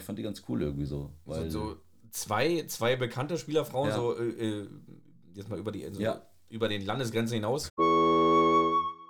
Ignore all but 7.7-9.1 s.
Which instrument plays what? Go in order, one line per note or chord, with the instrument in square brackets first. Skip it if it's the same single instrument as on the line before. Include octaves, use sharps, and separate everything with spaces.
[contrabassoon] E2 [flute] C#6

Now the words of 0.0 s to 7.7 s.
Ich fand die ganz cool irgendwie so. Weil so, zwei, zwei bekannte Spielerfrauen, ja. so äh, äh jetzt mal über die also ja über den Landesgrenzen hinaus.